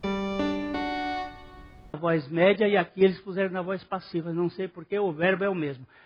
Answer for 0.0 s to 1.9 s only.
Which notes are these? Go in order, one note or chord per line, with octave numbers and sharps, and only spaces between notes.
G3 D5
D4
D4 F#4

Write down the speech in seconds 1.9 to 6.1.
voz média e aqui eles puseram na voz passiva. Não sei porque o verbo é o mesmo.